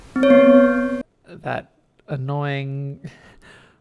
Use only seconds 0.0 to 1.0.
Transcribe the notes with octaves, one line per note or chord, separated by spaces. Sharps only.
C4
C#5
B3